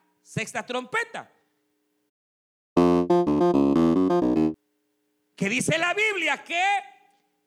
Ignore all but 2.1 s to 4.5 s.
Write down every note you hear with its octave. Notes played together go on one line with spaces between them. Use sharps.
F2
F3
D2
F3
C#2
E2
F#2
F3
B1
D#2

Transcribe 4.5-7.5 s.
Que dice la Biblia que